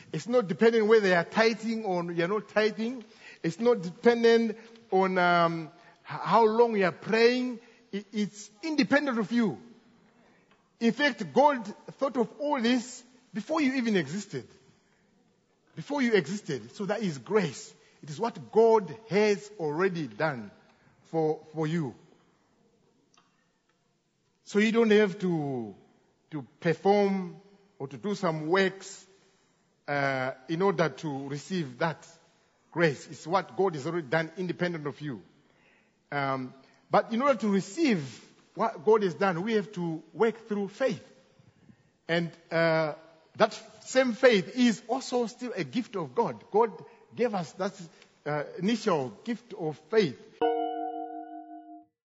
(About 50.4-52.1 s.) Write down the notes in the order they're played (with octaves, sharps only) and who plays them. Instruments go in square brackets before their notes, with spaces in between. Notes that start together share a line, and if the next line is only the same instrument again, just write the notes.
[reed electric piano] D#4 F5 [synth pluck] A#4 [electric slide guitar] F#5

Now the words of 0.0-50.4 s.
It's not dependent whether you are tithing or you're not tithing. It's not dependent on um, how long you are praying. It's independent of you. In fact, God thought of all this before you even existed. Before you existed. So that is grace. It is what God has already done for, for you. So you don't have to, to perform or to do some works uh, in order to receive that grace. It's what God has already done independent of you. Um, but in order to receive what God has done, we have to work through faith. And uh, that same faith is also still a gift of God. God gave us that uh, initial gift of faith